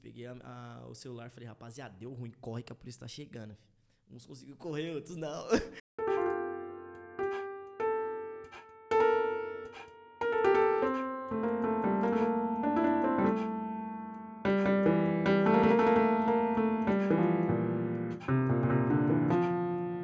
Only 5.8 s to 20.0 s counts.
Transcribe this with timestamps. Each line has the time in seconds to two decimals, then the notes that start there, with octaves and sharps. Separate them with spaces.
5.99 A4
6.07 G4
6.17 F4
6.26 G4
7.19 G4
7.80 A4
8.91 A4
9.00 A#4
10.21 A#4
10.32 A4
10.44 G4
10.55 A4
10.82 C4
11.31 A3
11.43 A#3
11.64 A3
11.84 G3
12.03 A#3
12.12 A3
12.21 A#3
12.63 D4
12.76 E4
12.84 D4
13.04 C4
13.18 G3
13.24 A3
14.45 G3
14.66 G3
14.86 E3
15.26 G3
15.46 A3
15.54 A#3
15.63 A3
15.70 A#3
15.79 A3
15.86 A#3
15.96 A3
16.28 A#3
16.57 A3
16.87 G3
17.10 E3
17.18 F3
17.49 A#2
18.28 C3
18.49 A#2
18.63 A#2
18.70 C3
18.90 D3
19.10 E3
19.30 F3